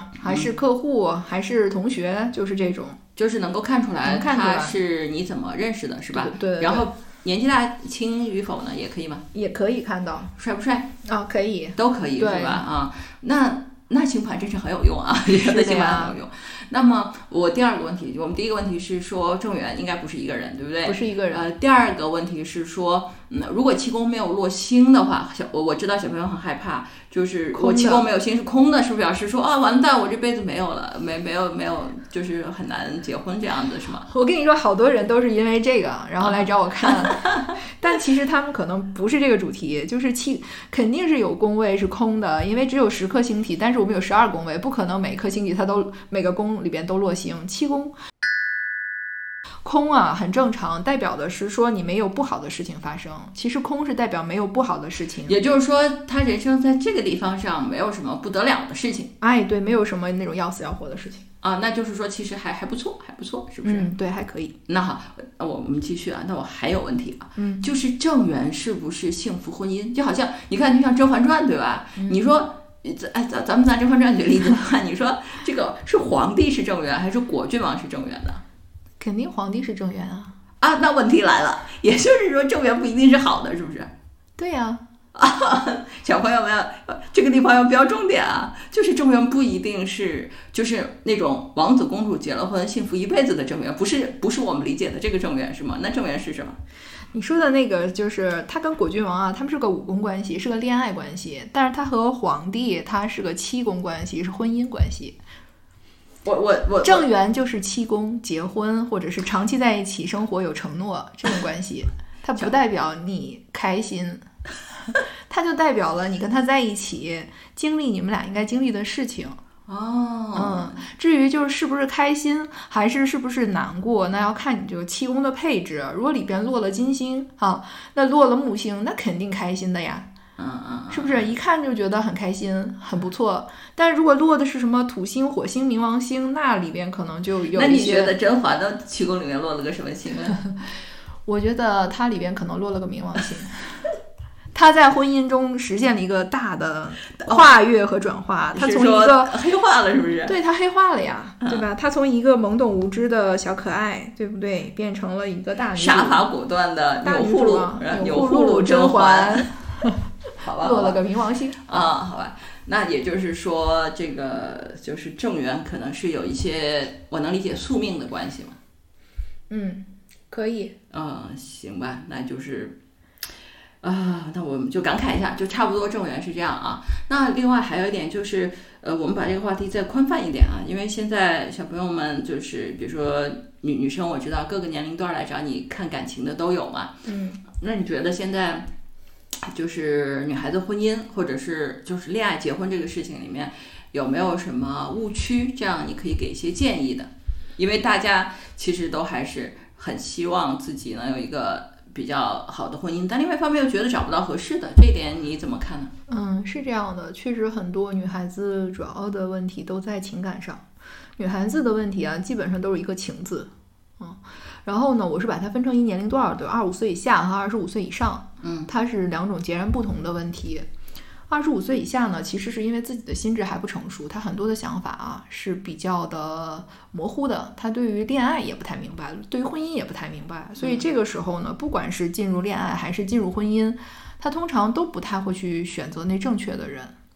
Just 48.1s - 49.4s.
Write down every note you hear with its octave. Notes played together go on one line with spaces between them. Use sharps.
F#6 G#6 A6 B6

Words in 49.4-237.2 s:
空啊很正常，代表的是说你没有不好的事情发生，其实空是代表没有不好的事情，也就是说他人生在这个地方上没有什么不。得了的事情，哎，对，没有什么那种要死要活的事情啊，那就是说其实还还不错，还不错，是不是？嗯，对，还可以。那好，我我们继续啊。那我还有问题啊，嗯，就是正缘是不是幸福婚姻？就好像你看，就像《甄嬛传》，对吧？你说，哎，咱咱们拿《甄嬛传》举例子的话，你说这个是皇帝是正缘，还是果郡王是正缘呢？肯定皇帝是正缘啊！啊，那问题来了，也就是说正缘不一定是好的，是不是？对呀。啊，小朋友们，这个地方要标重点啊！就是正缘不一定是，就是那种王子公主结了婚幸福一辈子的正缘，不是不是我们理解的这个正缘是吗？那正缘是什么？你说的那个就是他跟果郡王啊，他们是个武功关系，是个恋爱关系，但是他和皇帝他是个七宫关系，是婚姻关系。我我我正缘就是七宫结婚，或者是长期在一起生活有承诺这种关系，它不代表你开心，它就代表了你跟他在一起经历你们俩应该经历的事情。哦，嗯，至于就是是不是开心，还是是不是难过，那要看你这个气宫的配置。如果里边落了金星，哈，那落了木星，那肯定开心的呀。嗯嗯，是不是一看就觉得很开心，很不错？但如果落的是什么土星、火星、冥王星，那里边可能就有那你。觉得甄嬛的气宫里面落了个什么星呢？我觉得它里边可能落了个冥王星，他在婚姻中实现了一个大的跨越和转化。他从一个黑化了，是不是？对他黑化了呀，对吧？他从一个懵懂无知的小可爱，对不对，变成了一个大女主杀伐果断的大女主啊，然后钮祜钮祜禄甄甄嬛，嬛好吧，落了个冥王星。啊，好吧。那也就是说，这个就是正缘可能是有一些我能理解宿命的关系嘛。嗯，可以。嗯，行吧，那就是啊，那我们就感慨一下，就差不多正缘是这样啊。那另外还有一点就是，呃，我们把这个话题再宽泛一点啊，因为现在小朋友们就是，比如说女女生，我知道各个年龄段来找你看感情的都有嘛。嗯，那你觉得现在就是女孩子婚姻或者是就是恋爱结婚这个事情里面有没有什么误区？这样你可以给一些建议的，因为大家其实都还是很希望自己能有一个比较好的婚姻，但另外一方面又觉得找不到合适的，这一点你怎么看呢？嗯，是这样的，确实很多女孩子主要的问题都在情感上。女孩子的问题啊，基本上都是一个情字，嗯，然后呢，我是把它分成一年龄段儿的，二十五岁以下和二十五岁以上，嗯，它是两种截然不同的问题。二十五岁以下呢，其实是因为自己的心智还不成熟，他很多的想法啊是比较的模糊的，他对于恋爱也不太明白，对于婚姻也不太明白，所以这个时候呢，不管是进入恋爱还是进入婚姻，他通常都不太会去选择那正确的人。